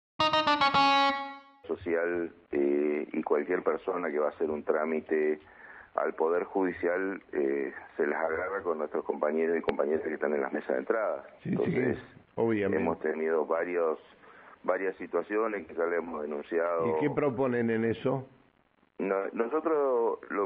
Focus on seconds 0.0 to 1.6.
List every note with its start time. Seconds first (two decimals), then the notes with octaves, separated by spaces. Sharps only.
0.20 D#4
0.33 D#4
0.47 D4
0.61 C#4
0.75 C#4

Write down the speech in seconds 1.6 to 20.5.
social eh, y cualquier persona que va a hacer un trámite al Poder Judicial eh, se les agarra con nuestros compañeros y compañeras que están en las mesas de entrada. Entonces, obviamente. hemos tenido varios varias situaciones que ya le hemos denunciado. ¿Y qué proponen en eso? nosotros,